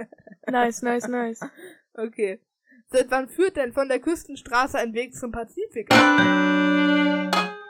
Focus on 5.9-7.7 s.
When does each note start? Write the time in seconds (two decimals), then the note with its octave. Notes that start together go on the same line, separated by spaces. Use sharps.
5.91 C4 D4 A4 B4 G5
6.18 F#3 G6
7.33 G#4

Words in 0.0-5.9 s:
Nice, nice, nice. Okay. Seit wann führt denn von der Küstenstraße ein Weg zum Pazifik